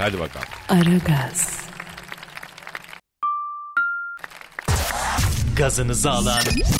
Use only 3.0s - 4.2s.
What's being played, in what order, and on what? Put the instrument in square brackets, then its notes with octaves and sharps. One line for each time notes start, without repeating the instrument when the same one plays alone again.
[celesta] D6
F6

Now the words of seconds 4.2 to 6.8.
Gazınızı alan